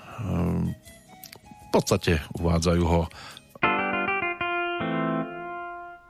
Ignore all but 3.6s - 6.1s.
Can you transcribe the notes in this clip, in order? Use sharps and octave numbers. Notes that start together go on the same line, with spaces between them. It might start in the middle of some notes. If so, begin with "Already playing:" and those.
G3 B3 D4 F4 A4
G4
F4
G4
F4
F4
E3 A3 C4